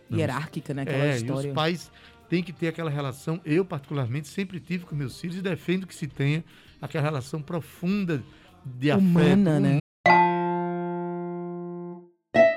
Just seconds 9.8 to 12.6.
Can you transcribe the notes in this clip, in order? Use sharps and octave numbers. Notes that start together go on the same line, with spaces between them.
F3 F5 A5
D#5 E5